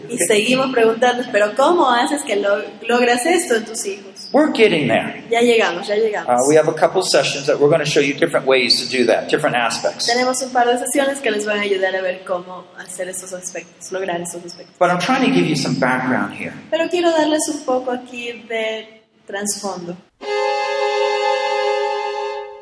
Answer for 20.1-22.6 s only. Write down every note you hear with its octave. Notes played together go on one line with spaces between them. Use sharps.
G#4 C5 C#5 A5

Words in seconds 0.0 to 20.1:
Y seguimos preguntando, pero ¿cómo haces que lo- logras esto en tus hijos? We're getting there. Ya llegamos, ya Uh, llegamos. we have a couple sessions that we're going to show you different ways to do that, different aspects. Tenemos un par de sesiones que les van a ayudar a ver cómo hacer estos aspectos, lograr estos aspectos. But I'm trying to give you some background here. Pero quiero darles un poco aquí de trasfondo.